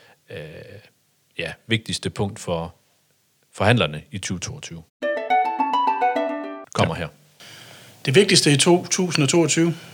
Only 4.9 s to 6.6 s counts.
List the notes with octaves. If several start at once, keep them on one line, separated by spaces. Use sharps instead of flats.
E4 D5
A4 E5
A4 F#5
E4 A5
C#4 A5
C#4 B5
G4 A5
B4 F#5
D4 E5
D4
G4